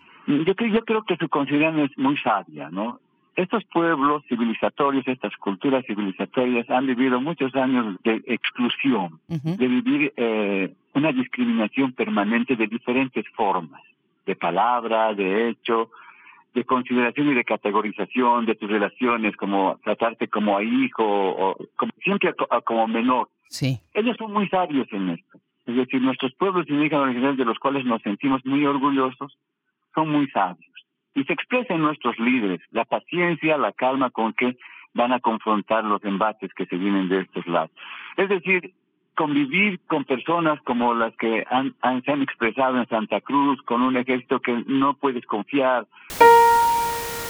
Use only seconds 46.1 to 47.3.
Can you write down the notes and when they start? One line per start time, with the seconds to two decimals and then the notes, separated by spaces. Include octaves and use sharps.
46.20 A#4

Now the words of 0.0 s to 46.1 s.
Yo, yo creo que su consideración es muy sabia, ¿no? Estos pueblos civilizatorios, estas culturas civilizatorias han vivido muchos años de exclusión, de vivir eh, una discriminación permanente de diferentes formas, de palabra, de hecho, de consideración y de categorización de tus relaciones, como tratarte como a hijo o como, siempre como menor. Sí. Ellos son muy sabios en esto. Es decir, nuestros pueblos indígenas originales de los cuales nos sentimos muy orgullosos son muy sabios y se expresa en nuestros líderes la paciencia, la calma con que van a confrontar los embates que se vienen de estos lados. Es decir, convivir con personas como las que han, se han expresado en Santa Cruz, con un ejército que no puedes confiar,